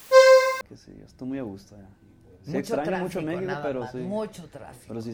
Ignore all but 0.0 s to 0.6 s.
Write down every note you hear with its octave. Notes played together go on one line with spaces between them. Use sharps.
C5